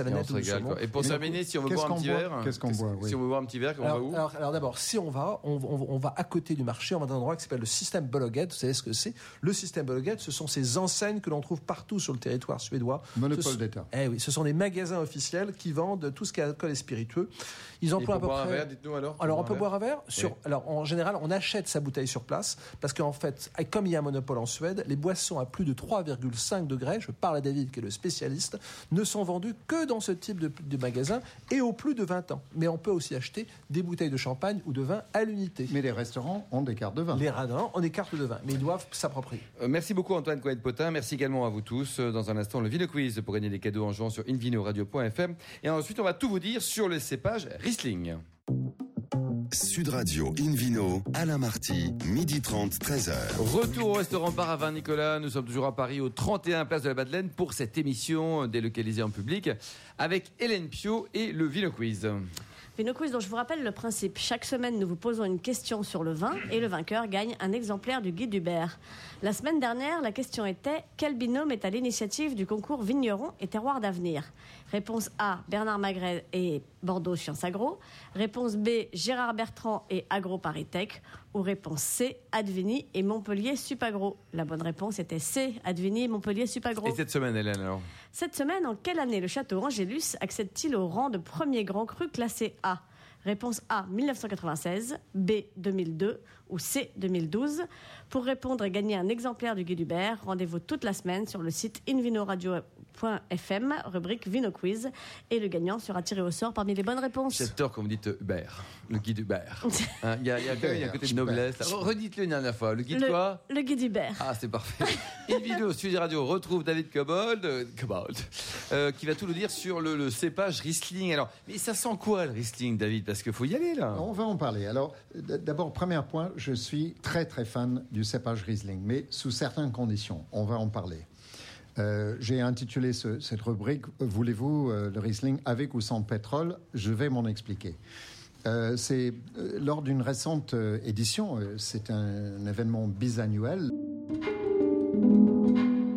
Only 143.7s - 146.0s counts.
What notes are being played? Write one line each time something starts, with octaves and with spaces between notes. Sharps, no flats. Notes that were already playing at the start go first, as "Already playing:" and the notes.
Already playing: D4 D#4
D#4
G#4
G4
D4
G#3
B3
G#3
G#3
B3